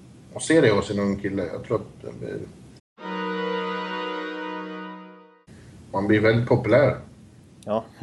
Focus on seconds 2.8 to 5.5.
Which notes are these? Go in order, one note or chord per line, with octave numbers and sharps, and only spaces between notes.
F#3 D#4 A#4 B4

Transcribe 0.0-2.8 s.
att se det hos en ung kille. Jag tror att eh,